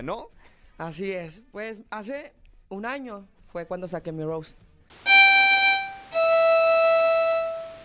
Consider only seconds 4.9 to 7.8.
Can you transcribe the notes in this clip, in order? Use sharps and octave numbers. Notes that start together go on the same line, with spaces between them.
G5
E5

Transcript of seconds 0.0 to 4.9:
¿no? Así es. Pues hace un año fue cuando saqué mi roast.